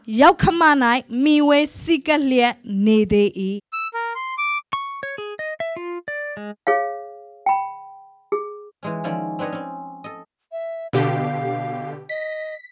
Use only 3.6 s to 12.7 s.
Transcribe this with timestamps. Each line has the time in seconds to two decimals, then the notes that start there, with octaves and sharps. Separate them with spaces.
3.73 E6
3.94 A#4
4.15 C6
4.38 D6
4.73 C#6
5.03 C#5
5.18 G#4
5.39 D#5
5.60 E5
5.76 F4
6.08 D5
6.37 G#3
6.67 G#4 C#5 F5
7.46 G5 B5
8.32 G#4
8.83 E3 G#3 C#4
9.04 D#3 F3 C#4 E4 D5
9.39 C4 D4 B4 C#5 D#5
9.52 C4 C#4
10.04 A4 D#5
10.52 E5
10.93 B2 D3 G4 F5
12.09 D#5 B6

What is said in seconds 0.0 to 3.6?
ရောက်ခမ၌မိဝဲစိကလျက်နေသေး၏